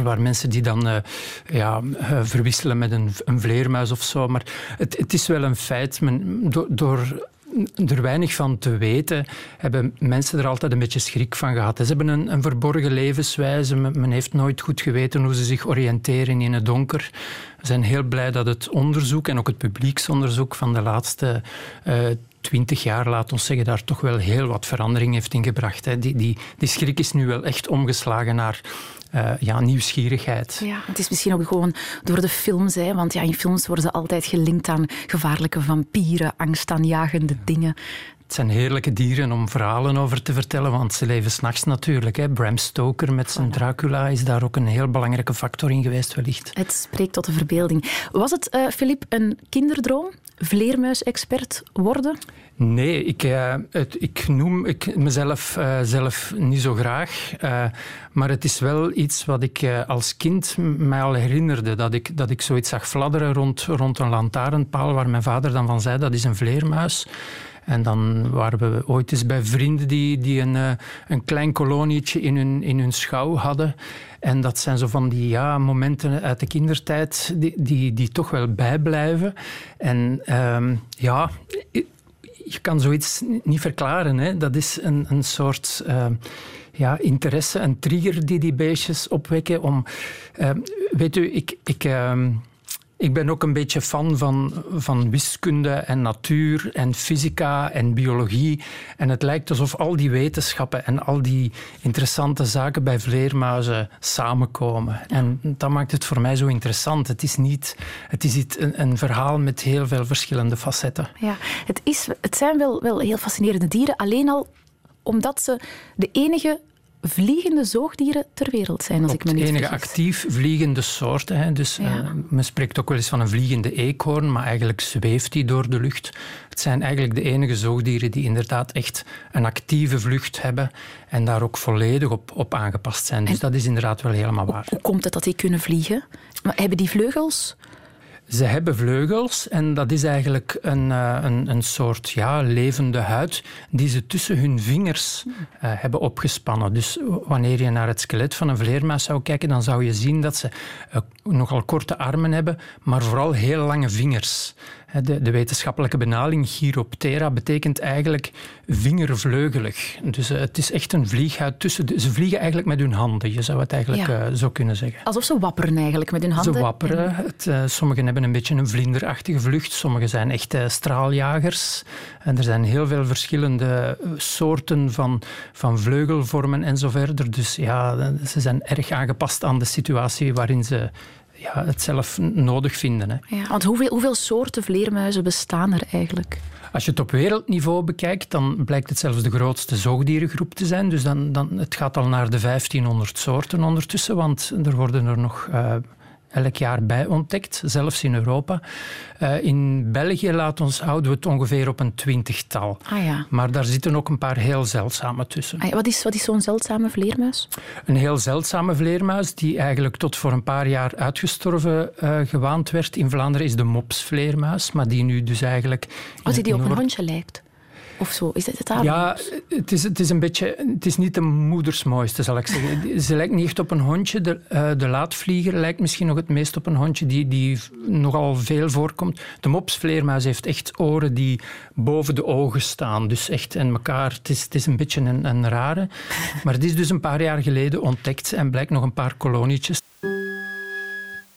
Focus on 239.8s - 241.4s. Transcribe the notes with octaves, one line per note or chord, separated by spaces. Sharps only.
G3 G#6